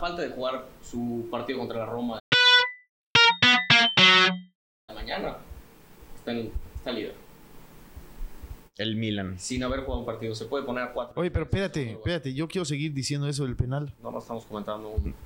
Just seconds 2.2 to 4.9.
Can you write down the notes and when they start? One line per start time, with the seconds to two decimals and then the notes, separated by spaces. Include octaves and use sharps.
2.33 B4
3.16 A#4
3.43 B3
3.71 A#3
3.99 F#3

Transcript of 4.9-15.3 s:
de mañana, está, en, está líder. El Milan. Sin haber jugado un partido. Se puede poner a cuatro. Oye, pero espérate, espérate, yo quiero seguir diciendo eso del penal. No, no estamos comentando un...